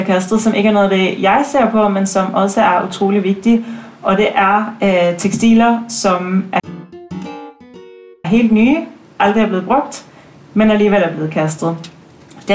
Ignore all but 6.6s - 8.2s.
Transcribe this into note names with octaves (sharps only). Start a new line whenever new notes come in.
D3 D#3 F3 B3
F4
D3 E3 F#3 C#4
C#4 D4 A#4 C5 G5
B3
F#4 A#4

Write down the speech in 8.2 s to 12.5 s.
helt nye, aldrig er blevet brugt, men alligevel er blevet kastet. Det